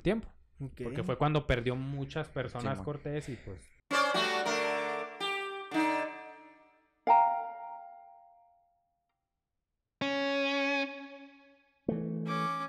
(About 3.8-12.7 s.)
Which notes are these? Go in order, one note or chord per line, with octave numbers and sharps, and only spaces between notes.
C#4 C5 D5
G3 A3 F#4
D3 A3 A#4
G4
D3 D#4
F5 G5 A#5
C#4
E3 A3
C#4 D6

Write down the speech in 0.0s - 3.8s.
tiempo, porque fue cuando perdió muchas personas Simón. Cortés y pues